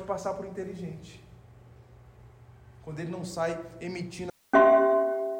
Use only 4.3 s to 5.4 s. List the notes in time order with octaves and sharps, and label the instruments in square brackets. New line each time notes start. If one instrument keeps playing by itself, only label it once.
[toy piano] C#4 G4 E5 C6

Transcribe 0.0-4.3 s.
passar por inteligente quando ele não sai emitindo